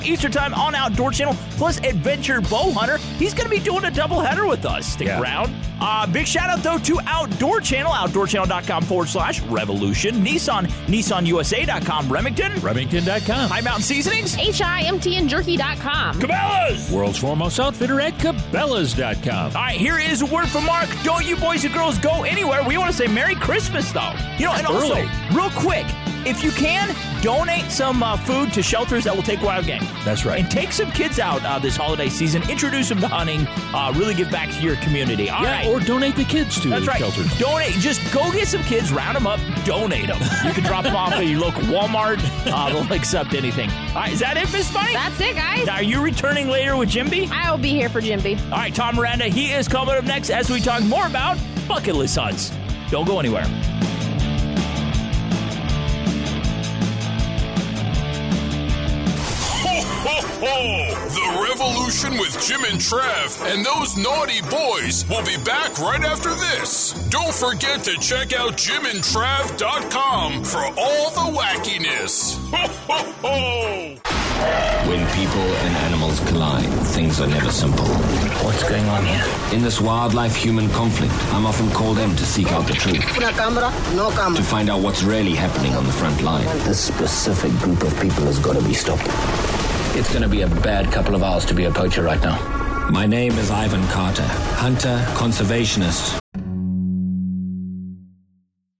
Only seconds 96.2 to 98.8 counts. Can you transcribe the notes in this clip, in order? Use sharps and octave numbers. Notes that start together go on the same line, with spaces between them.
F#2 F#3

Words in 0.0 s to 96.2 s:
Eastern Time on Outdoor Channel, plus Adventure Bow Hunter. He's going to be doing a double header with us. Stick Yeah. around. Uh, big shout out, though, to Outdoor Channel, outdoorchannel.com forward slash revolution. Nissan, nissanusa.com, Remington, Remington.com. High Mountain Seasonings, H-I-M-T and jerky.com. Cabela's. World's foremost outfitter at Cabela's.com. All right, here is a word from Mark. Don't you boys and girls go anywhere. We want to say Merry Christmas, though. You know, and also, Early. real quick, if you can, donate some uh, food to shelters that will take wild game. That's right. And take some kids out uh, this holiday season. Introduce them to hunting. Uh, really give back to your community. All yeah, right. or donate the kids to That's right. shelters. Donate. Just go get some kids, round them up, donate them. You can drop them off at your local Walmart. Uh, they'll accept anything. All right, is that it, Miss Bunny? That's it, guys. Now, are you returning later with Jimby? I will be here for Jimby. All right, Tom Miranda, he is coming up next as we talk more about bucket list hunts. Don't go anywhere. Ho, ho, ho! The Revolution with Jim and Trav and those naughty boys will be back right after this. Don't forget to check out jimandtrav.com for all the wackiness. Ho, ho, ho! When people and animals collide, things are never simple. What's going on here? In this wildlife human conflict, I'm often called in to seek out the truth. No camera, no camera. To find out what's really happening on the front line. This specific group of people has got to be stopped. It's going to be a bad couple of hours to be a poacher right now. My name is Ivan Carter, hunter, conservationist,